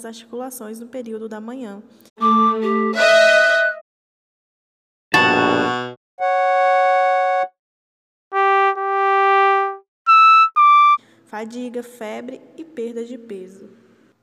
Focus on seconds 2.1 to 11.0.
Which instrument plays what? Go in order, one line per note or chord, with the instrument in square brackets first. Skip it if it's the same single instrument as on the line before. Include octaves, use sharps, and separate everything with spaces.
[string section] A3 [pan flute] D6
[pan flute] G4
[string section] D#5 E5 [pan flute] F#6
[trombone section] A#1 G2 [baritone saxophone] B2 [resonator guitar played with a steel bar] F#4 [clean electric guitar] A5
[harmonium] C#5 F#5
[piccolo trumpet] G4
G4
E6
D6